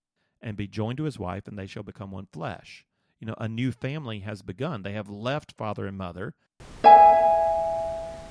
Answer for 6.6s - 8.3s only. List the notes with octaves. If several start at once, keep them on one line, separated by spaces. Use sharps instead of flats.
E5 G#5